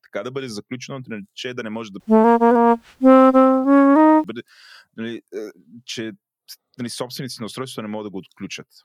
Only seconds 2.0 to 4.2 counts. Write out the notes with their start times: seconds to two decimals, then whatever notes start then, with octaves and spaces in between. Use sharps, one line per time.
2.09 A3
2.24 A#3
2.40 A#3
2.51 B3
2.55 A#3
3.02 C4
3.33 C4
3.65 C#4
3.96 D#4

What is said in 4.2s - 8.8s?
бъде, нали, е, че нали, собственици на устройството не могат да го отключат.